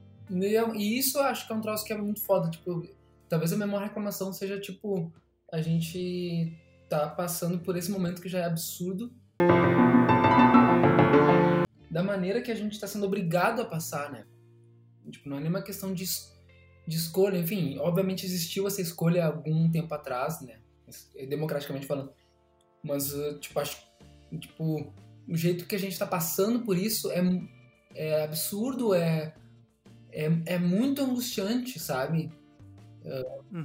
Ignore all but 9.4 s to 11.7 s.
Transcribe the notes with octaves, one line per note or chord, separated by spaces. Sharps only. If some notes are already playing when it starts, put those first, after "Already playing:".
Already playing: F3
C2
C2
B2
B2
C2 A5
C2 A5
B5
B2 A5
B2 E6
F3
D2
D2
D3
F3